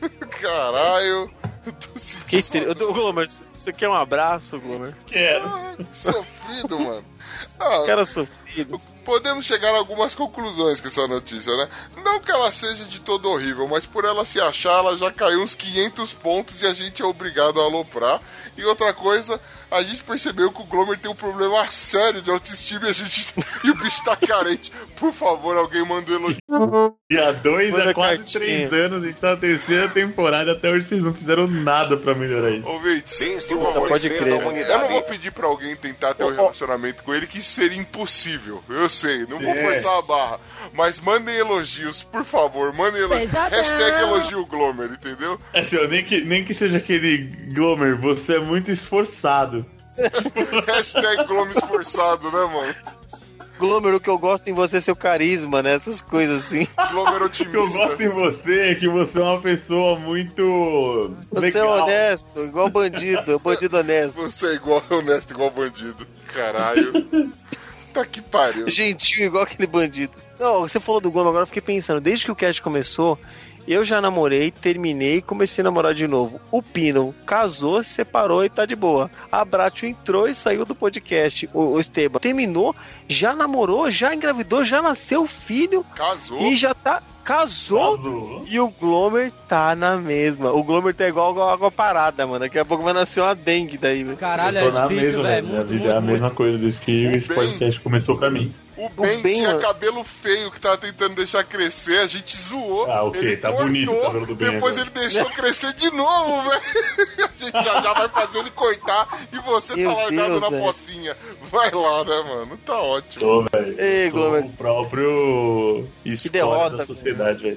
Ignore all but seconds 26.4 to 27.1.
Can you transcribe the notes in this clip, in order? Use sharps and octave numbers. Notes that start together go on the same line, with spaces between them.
D4
A3
A#2
A3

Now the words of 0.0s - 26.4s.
Caralho. Eu tô sentindo Que tri... Ô, Glomer, você quer um abraço, Glomer? Quero. Ah, que sofrido, mano. Ah, Cara sofrido. podemos chegar a algumas conclusões com essa notícia, né? Não que ela seja de todo horrível, mas por ela se achar, ela já caiu uns 500 pontos e a gente é obrigado a aloprar. E outra coisa, a gente percebeu que o Glomer tem um problema sério de autoestima e a gente e o bicho tá carente. Por favor, alguém manda um elogio.